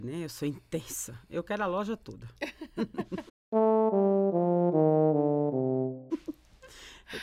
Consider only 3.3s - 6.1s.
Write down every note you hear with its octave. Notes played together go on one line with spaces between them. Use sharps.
A3
G3
F3
D#3
D3
C3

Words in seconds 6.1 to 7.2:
o